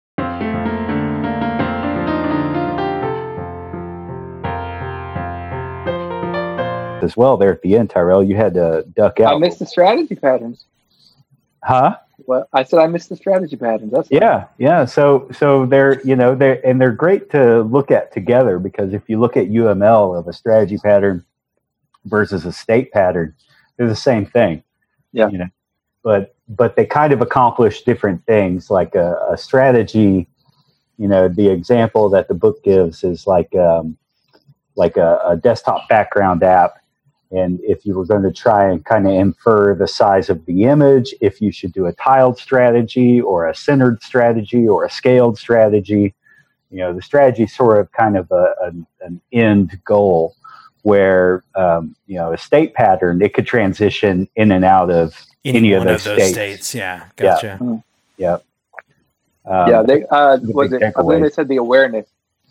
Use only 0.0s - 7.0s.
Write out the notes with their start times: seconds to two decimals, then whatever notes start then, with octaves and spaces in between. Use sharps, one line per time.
0.18 F2 C4
0.41 A3
0.54 F2
0.65 A#3
0.89 D3 A3
1.24 D3 A#3
1.41 A#3
1.59 F2 C4
1.83 D4
1.96 F3
2.07 D#4
2.24 D4
2.30 D3 D#4
2.54 F4
2.67 F3
2.78 G4
3.02 C3 A4
3.37 F2
3.73 F3
4.09 C3
4.44 F2 A#4
4.80 C3
5.16 F2
5.51 C3
5.86 F3 C5
6.10 A#4
6.23 F3
6.34 D5
6.57 A#2 C5